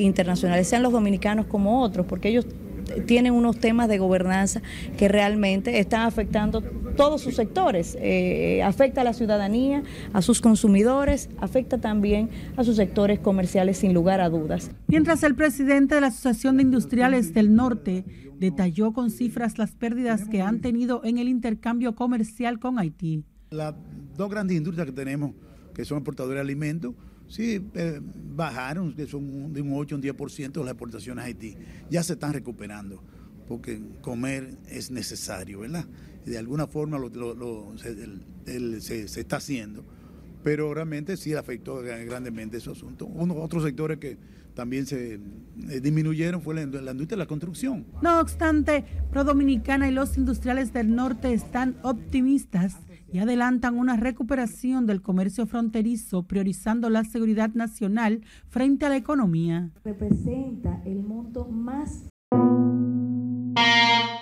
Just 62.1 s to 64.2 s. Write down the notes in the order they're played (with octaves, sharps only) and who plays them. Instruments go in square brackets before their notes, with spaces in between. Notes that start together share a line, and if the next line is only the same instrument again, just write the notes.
[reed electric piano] A#2 B3
[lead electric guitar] A#3